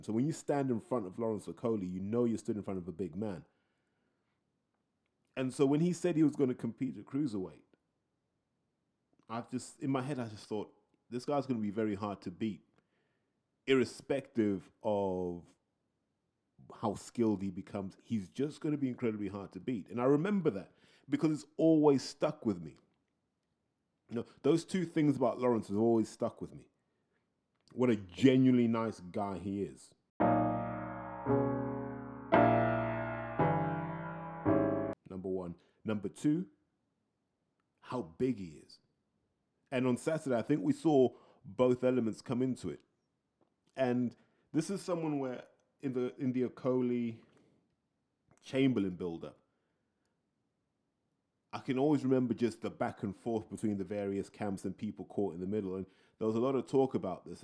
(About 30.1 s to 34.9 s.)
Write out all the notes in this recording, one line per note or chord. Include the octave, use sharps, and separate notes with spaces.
B1 A#2 A#3 D#4
C#2 B2 G#3 C#4
A#1 A#2 A#3 E4
G1 G2 E3
G#1 G#2 G3 C#4 E4